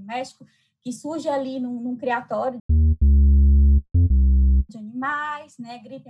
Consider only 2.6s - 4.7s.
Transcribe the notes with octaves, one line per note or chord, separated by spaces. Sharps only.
D#2
C#2
F2
C2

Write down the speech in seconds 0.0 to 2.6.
México, que surge ali num, num, criatório